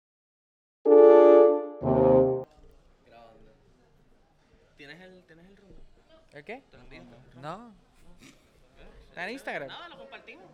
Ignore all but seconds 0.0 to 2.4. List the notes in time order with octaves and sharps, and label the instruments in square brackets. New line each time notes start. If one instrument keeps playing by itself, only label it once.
[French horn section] D4 F4 G#4 A4
D#2 C3